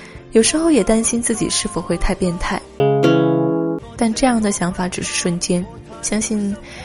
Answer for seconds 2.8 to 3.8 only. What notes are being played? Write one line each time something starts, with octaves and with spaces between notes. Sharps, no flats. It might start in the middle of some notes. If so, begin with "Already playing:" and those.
Already playing: C#3 G#3
E3 C#4